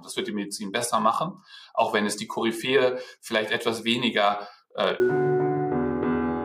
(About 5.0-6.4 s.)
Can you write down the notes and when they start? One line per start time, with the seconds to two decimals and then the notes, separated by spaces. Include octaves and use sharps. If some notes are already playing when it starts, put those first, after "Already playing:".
Already playing: B2 F#4
5.09 D3
5.40 D3
5.71 E2
6.02 E2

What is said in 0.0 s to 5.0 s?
Das wird die Medizin besser machen, auch wenn es die Koryphäe vielleicht etwas weniger, äh,